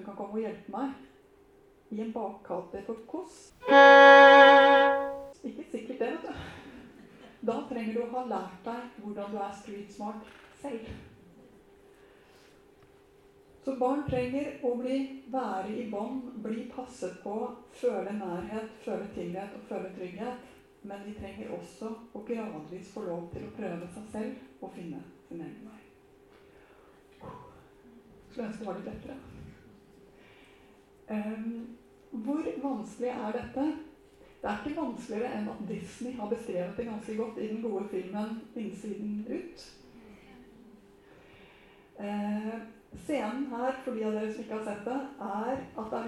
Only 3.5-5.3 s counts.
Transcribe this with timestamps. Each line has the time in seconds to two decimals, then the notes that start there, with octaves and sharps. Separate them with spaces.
3.66 C#4 B4